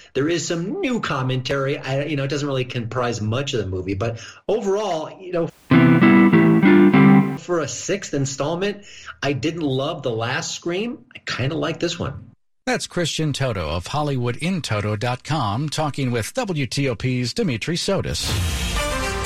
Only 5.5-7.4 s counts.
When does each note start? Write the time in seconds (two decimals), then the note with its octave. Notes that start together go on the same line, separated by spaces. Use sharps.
5.71 C3 E3 B3
6.01 G3 B3 E4
6.33 E3 A3 E4 G4
6.63 G3 D4 F4
6.94 D3 G3 C4 G4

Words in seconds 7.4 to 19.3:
for a sixth installment. I didn't love the last Scream. I kind of like this one. That's Christian Toto of HollywoodInToto.com talking with WTOP's Dimitri Sotis.